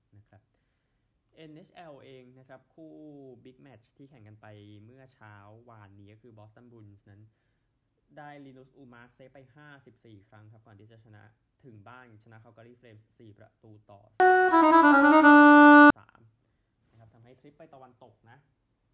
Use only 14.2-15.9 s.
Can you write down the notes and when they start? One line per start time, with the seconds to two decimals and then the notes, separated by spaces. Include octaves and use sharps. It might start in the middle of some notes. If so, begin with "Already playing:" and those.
Already playing: F#4
14.52 E4
14.61 D#4
14.72 E4
14.82 D4
14.92 C#4
15.02 D4
15.11 D#4
15.22 D4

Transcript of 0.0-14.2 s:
นะครับ NHL เองนะครับ คู่ big match ที่แข่งกันไป เมื่อเช้า วานนี้ก็คือ Boston Bruins นั้น ได้ลินุสอูมาร์ก save ไป 54 ครั้งครับ ก่อนที่จะชนะ ถึงบ้านชนะ Calgary Flames 4ประตูต่อ